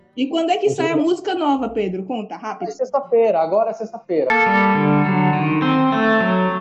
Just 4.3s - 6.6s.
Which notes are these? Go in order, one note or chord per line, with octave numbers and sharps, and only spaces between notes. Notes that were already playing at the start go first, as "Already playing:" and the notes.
Already playing: A#3 A4
G3
D3
F#3
D#3
C4
A3
F#3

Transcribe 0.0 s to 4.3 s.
E quando é que sai a música nova, Pedro? Conta, É rápido. sexta-feira, agora é sexta-feira.